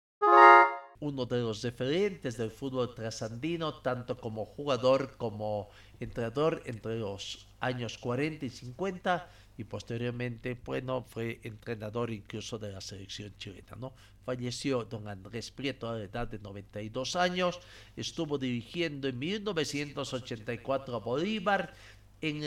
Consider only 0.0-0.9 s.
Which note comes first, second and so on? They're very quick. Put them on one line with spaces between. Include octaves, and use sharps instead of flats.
G#4 F4 C#5 A#5 F5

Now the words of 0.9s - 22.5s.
uno de los referentes del fútbol trasandino, tanto como jugador como entrenador entre los años 40 y 50 y posteriormente, bueno, fue entrenador incluso de la selección chilena, ¿no? Falleció don Andrés Prieto a la edad de 92 años, estuvo dirigiendo en 1984 a Bolívar en